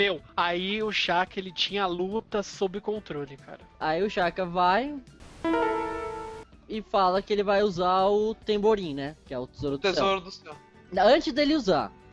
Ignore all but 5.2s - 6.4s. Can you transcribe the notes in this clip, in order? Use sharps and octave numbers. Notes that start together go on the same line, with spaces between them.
E4
A#4
A4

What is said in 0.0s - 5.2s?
Meu, aí o Shaka ele tinha a luta sob controle, cara. Aí o Shaka vai